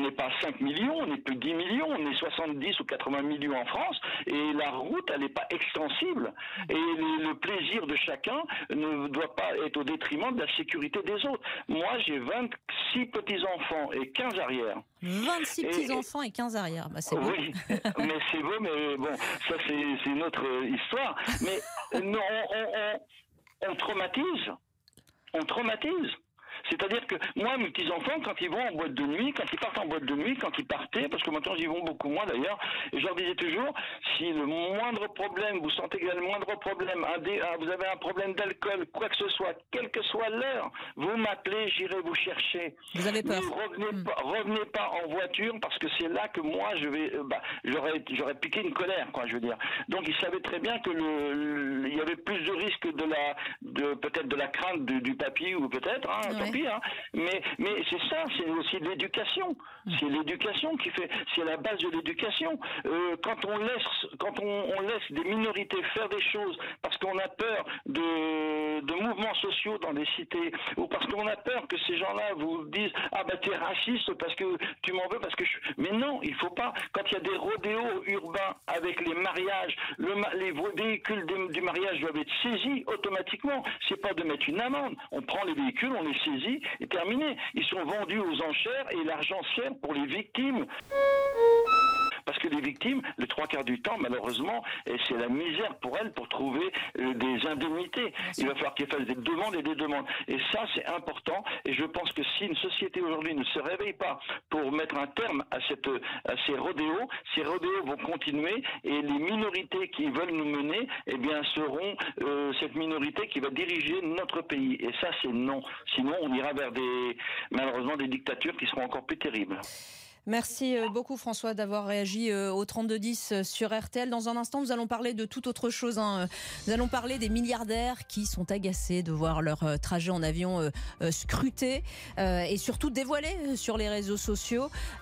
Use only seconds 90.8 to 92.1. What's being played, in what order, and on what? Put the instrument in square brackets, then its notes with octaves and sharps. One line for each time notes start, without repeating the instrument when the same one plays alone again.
[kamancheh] C#5
A#4
E6